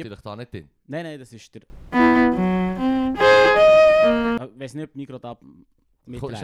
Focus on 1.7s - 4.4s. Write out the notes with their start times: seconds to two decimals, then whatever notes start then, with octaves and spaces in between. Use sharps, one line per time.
1.94 B3 E4
2.34 F#3
2.79 C4
3.17 G#4 C5
3.57 D#5
4.03 A#3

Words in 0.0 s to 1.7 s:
natürlich da nicht drin. Nein, nein, das ist der...